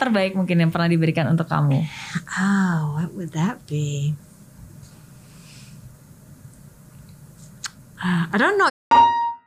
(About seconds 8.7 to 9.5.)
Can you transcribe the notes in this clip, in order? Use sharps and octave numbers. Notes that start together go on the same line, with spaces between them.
A#5